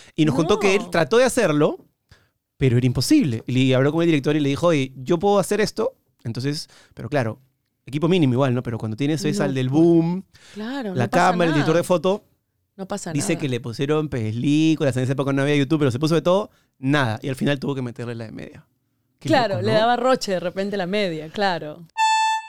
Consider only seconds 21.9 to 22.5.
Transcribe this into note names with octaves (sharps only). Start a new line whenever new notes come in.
A5